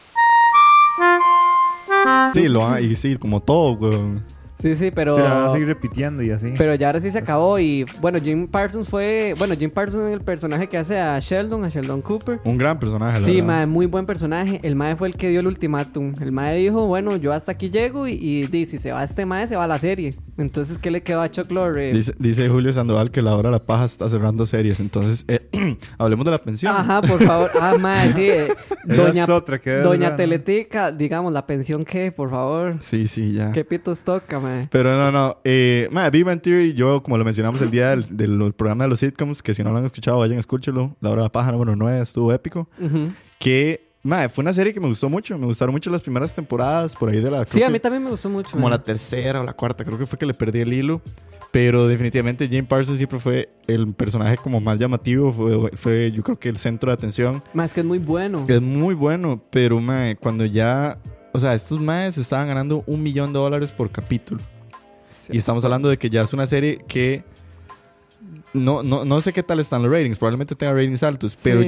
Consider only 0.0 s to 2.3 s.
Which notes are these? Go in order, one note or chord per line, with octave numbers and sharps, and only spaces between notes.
A#5
D6
F4
C6
G4
C4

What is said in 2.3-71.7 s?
Sí, lo van- y sí, como todo, weón. Sí, sí, pero. Se la van a seguir repitiendo y así. Pero ya ahora sí se acabó y bueno, Jim Parsons fue, bueno, Jim Parsons es el personaje que hace a Sheldon, a Sheldon Cooper. Un gran personaje, la Sí, verdad. mae, muy buen personaje. El mae fue el que dio el ultimátum. El mae dijo, bueno, yo hasta aquí llego y, y, di, si se va este mae, se va la serie. Entonces, ¿qué le quedó a Chuck Lorre? Dice, dice Julio Sandoval que la hora de la paja está cerrando series. Entonces, eh, hablemos de la pensión. Ajá, por favor. Ah, mae, sí. eh, Doña, es otra que es, Doña ¿verdad? Teletica, digamos, la pensión que, por favor. Sí, sí, ya. ¿Qué pitos toca, mae? Pero no, no. Eh, ma, Big Bang Theory, yo, como lo mencionamos el día del, del programa de los sitcoms, que si no lo han escuchado, vayan a escúchelo. La hora de la paja número 9 estuvo épico. Ujú. Que, ma, fue una serie que me gustó mucho. Me gustaron mucho las primeras temporadas, por ahí de la. Sí, a que mí también me gustó mucho. Como mae. la tercera o la cuarta, creo que fue que le perdí el hilo. Pero definitivamente Jim Parsons siempre fue el personaje como más llamativo. Fue, fue yo creo que el centro de atención. Mae, es que es muy bueno. Es muy bueno, pero mae, cuando ya. O sea, estos maes estaban ganando un millón de dólares por capítulo. Y estamos hablando de que ya es una serie que. No, no, no sé qué tal están los ratings, probablemente tenga ratings altos, pero Sí.